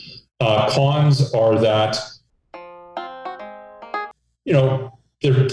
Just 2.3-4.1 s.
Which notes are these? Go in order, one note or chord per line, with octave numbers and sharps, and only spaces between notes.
F3
C4 F4
F#4
G#3
A#3
G#4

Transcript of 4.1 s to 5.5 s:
you know there